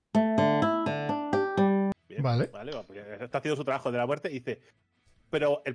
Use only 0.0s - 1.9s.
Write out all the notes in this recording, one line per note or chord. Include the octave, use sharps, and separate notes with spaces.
A3
D3
E4
D3
D4
G4
G3